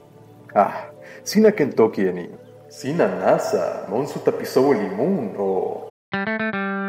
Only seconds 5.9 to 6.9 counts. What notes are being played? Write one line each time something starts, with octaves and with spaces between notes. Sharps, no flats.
G3
A3
A3
G3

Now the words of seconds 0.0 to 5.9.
Ah, sina ken toki eni. Sina nasa monsu tapisowo limun o